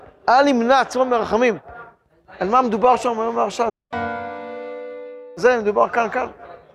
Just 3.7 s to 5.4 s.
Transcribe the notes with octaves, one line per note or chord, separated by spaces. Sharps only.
A#3 D4 B4 F#5 B5